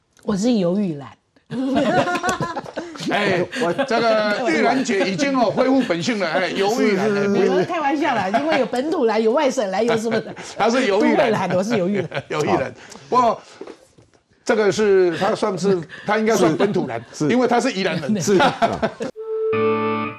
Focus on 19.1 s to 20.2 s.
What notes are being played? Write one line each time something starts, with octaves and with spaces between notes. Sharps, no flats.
A4
A2 D4 D#6